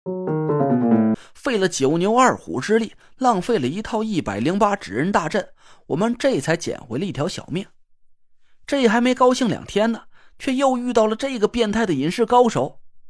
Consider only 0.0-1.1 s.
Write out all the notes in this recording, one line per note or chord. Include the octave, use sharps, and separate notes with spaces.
F#3
D#3
D3
C#3
B2
A#2
A2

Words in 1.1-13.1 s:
费了九牛二虎之力，浪费了一套一百零八纸人大阵，我们这才捡回了一条小命。这还没高兴两天呢，却又遇到了这个变态的隐士高手。